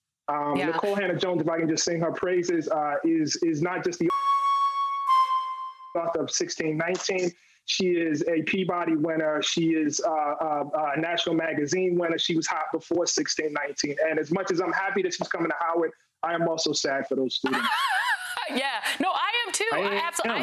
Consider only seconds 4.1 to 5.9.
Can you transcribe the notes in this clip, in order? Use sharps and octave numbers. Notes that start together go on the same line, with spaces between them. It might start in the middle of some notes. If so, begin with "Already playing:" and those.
Already playing: C#6
C6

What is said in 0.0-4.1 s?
Um, yeah. Nikole Hannah-Jones, if I can just sing her praises, uh, is is not just the